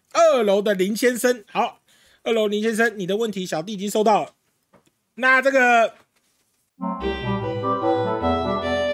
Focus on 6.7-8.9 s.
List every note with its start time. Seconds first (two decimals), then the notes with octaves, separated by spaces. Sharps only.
6.81 F#3 A3 C4
7.00 C2 G4
7.21 B2 G3
7.41 A2 B4
7.62 G3 C4 G4
7.82 A2 B4
8.02 F#3 A3 E4 A4
8.22 E2 E5
8.43 B2 G3 D4
8.62 E2 D5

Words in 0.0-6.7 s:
二楼的林先生，好，二楼林先生，你的问题小弟已经收到了。那这个，